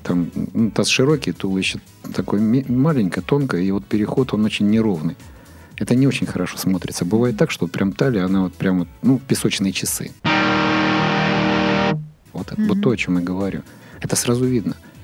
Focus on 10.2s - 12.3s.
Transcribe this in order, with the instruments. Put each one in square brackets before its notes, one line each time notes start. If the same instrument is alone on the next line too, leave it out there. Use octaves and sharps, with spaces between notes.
[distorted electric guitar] D#3 G3